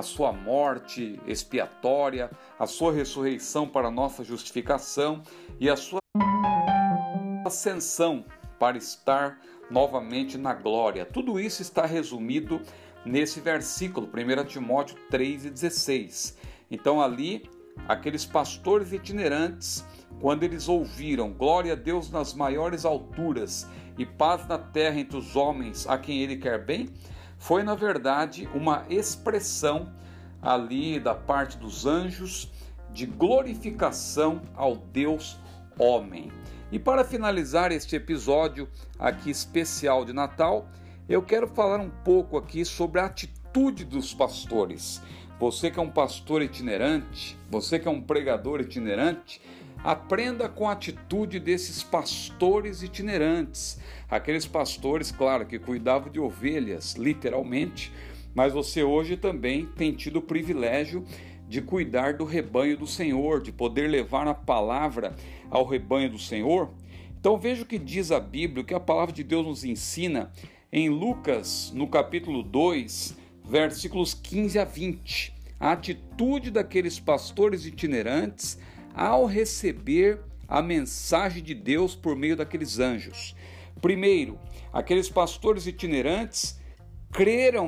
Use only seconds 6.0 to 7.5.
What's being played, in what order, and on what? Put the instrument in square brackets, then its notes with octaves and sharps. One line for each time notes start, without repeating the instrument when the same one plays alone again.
[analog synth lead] G#3
[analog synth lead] G3 [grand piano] B5
[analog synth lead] G#3
[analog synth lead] G3 [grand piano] G#5
[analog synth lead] F3
[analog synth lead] G3 [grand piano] G5
[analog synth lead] F3
G3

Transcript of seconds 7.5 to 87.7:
ascensão para estar novamente na glória. Tudo isso está resumido nesse versículo, 1 Timóteo 3,16. Então, ali, aqueles pastores itinerantes quando eles ouviram glória a Deus nas maiores alturas e paz na terra entre os homens a quem ele quer bem, foi na verdade uma expressão ali da parte dos anjos de glorificação ao Deus homem. E para finalizar este episódio aqui especial de Natal, eu quero falar um pouco aqui sobre a atitude dos pastores. Você que é um pastor itinerante, você que é um pregador itinerante, Aprenda com a atitude desses pastores itinerantes, aqueles pastores, claro, que cuidavam de ovelhas, literalmente, mas você hoje também tem tido o privilégio de cuidar do rebanho do Senhor, de poder levar a palavra ao rebanho do Senhor. Então veja o que diz a Bíblia, o que a palavra de Deus nos ensina em Lucas, no capítulo 2, versículos 15 a 20. A atitude daqueles pastores itinerantes ao receber a mensagem de Deus por meio daqueles anjos. Primeiro, aqueles pastores itinerantes creram